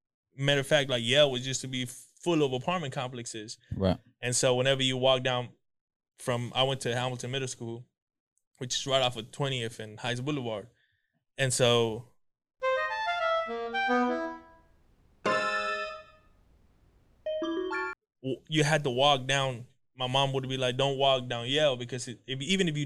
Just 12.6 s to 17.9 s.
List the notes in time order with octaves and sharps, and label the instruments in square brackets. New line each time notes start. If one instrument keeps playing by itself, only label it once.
[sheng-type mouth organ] C5
D#5
A5
F5
E5
A#3
G5
B3
E4
[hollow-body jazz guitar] G#3 [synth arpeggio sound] C5 F6 [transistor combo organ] D#5 [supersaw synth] E6 A6
[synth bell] D#5
E4 D6 G7
F#4
A5 C#6 F6 G#6 A6 D7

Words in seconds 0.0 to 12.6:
matter of fact, like Yale was used to be full of apartment complexes, right. and so whenever you walk down from, I went to Hamilton Middle School, which is right off of Twentieth and Heights Boulevard, and so